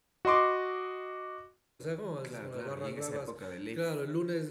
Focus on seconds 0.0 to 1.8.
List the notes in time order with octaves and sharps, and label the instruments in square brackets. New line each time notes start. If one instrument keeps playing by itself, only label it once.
[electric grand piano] F#4 D#5 C6 D6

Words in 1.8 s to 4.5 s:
sea, como Claro, claro, en esa época de ley. Claro, el lunes